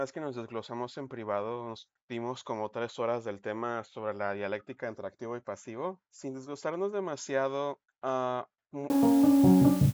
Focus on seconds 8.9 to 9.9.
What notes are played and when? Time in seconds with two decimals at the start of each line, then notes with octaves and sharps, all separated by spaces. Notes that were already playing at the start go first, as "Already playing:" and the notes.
Already playing: C#4
9.03 A#3
9.23 D4
9.44 F#3
9.65 D4